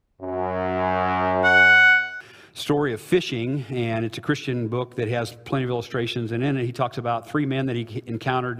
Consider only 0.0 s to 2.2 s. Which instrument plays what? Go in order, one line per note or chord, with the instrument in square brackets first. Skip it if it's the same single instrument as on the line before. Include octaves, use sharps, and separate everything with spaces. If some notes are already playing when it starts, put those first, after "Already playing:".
[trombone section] F#2
[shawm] F#5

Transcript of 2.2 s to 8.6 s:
story of fishing, and it's a Christian book that has plenty of illustrations. And in it, he talks about three men that he encountered.